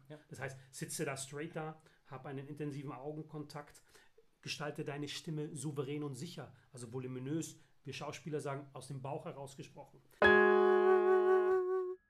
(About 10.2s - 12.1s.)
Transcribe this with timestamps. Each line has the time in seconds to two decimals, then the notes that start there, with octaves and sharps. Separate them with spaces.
10.22 G#3 F#4 G#6